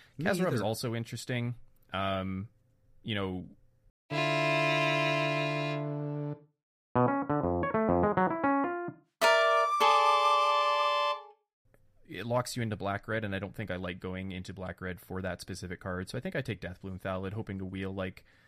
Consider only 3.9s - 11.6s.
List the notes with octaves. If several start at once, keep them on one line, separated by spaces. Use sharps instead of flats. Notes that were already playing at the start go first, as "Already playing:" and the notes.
D3 E4 F4
B2
C#4
D3
F2
C#5
A3
F2
G#3
F#3
E4
C#4
F4
A#4 D5 E5 D6
G#4 A4 D5 A5 C6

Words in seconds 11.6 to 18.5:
it locks you into black red, and I don't think I like going into black red for that specific card. So I think I take Deathbloom Thallid, hoping to wheel like